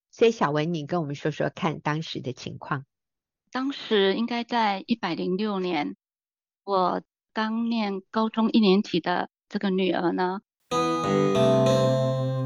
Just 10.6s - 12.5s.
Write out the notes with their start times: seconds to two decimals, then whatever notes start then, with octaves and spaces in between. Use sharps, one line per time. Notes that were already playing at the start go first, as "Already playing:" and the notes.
10.72 E3 B3
11.04 G2 D3
11.35 C3 A3
11.66 C4